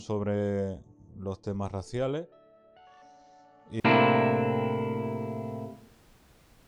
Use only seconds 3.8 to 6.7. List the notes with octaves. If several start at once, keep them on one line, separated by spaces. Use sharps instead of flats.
A2 C3 A#3 C4 D4 E4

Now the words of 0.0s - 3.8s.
sobre los temas raciales. Y,